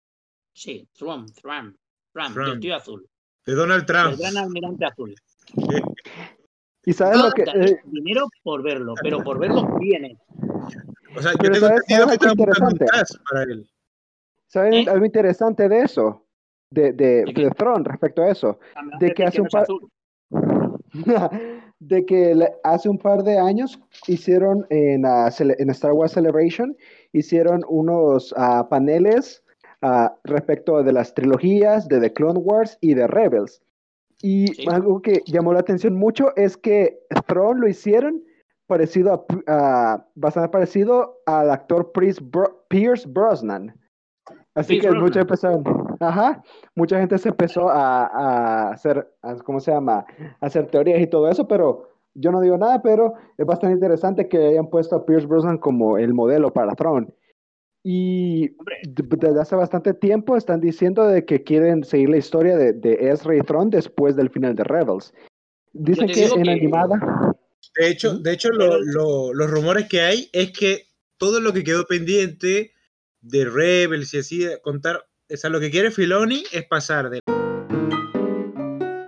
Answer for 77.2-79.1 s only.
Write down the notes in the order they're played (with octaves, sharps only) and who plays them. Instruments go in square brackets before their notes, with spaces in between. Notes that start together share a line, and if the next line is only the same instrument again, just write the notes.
[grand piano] G1 B3 A#4
A2 D#3
D#6 B6 G7
G3 G#3 B3 D4
C#3 D5
F#4